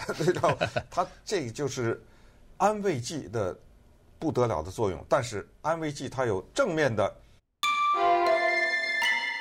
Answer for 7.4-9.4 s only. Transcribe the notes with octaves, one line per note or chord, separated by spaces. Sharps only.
D6 D7
F4 G4 B4
E5 A6 C7
A#5 B6 F#7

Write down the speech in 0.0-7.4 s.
知道吗？它这就是安慰剂的不得了的作用。但是安慰剂它有正面的，